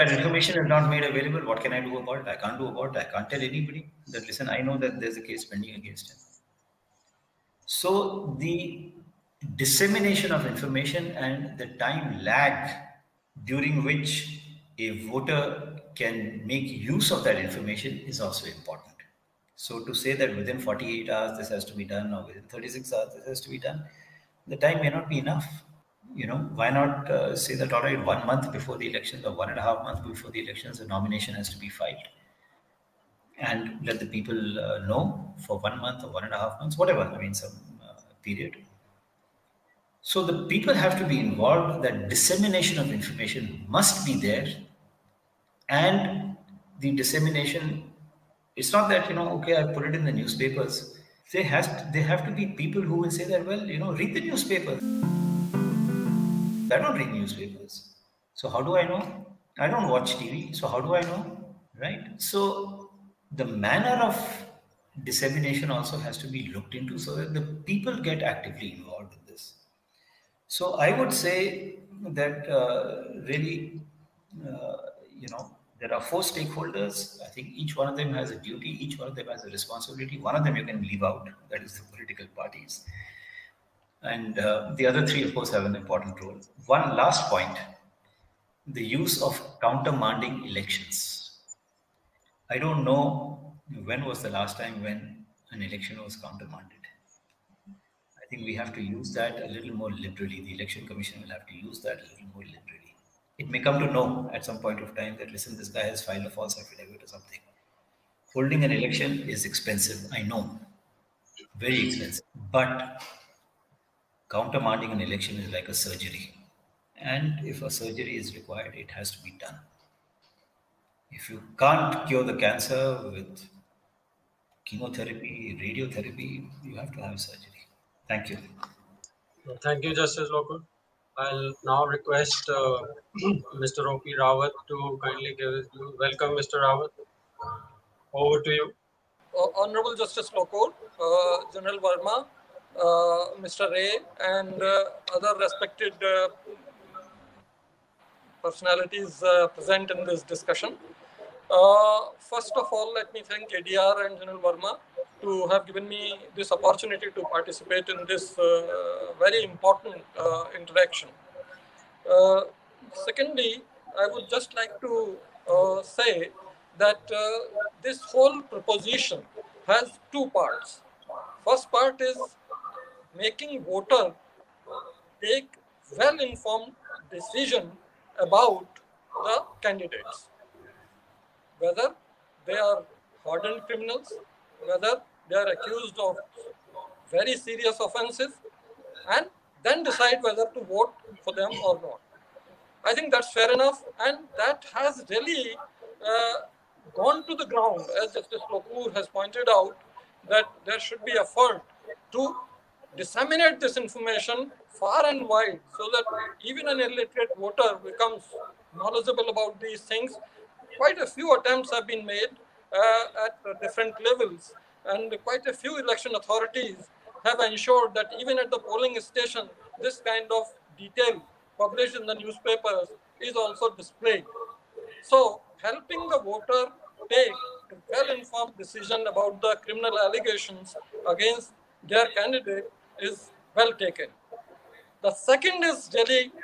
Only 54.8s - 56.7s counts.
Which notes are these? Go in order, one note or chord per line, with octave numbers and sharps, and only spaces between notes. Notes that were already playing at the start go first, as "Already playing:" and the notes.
Already playing: A3 C4
D2 D3 F3
D2 D3 F3 G3 B3
A3
G3 B3
D2 D3 F3 A3